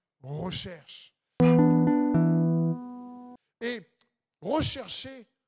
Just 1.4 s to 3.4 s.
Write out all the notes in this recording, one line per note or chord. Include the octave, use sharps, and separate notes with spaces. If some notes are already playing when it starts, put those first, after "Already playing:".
Already playing: E3 B3
D4
D4
E3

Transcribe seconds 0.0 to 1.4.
recherches.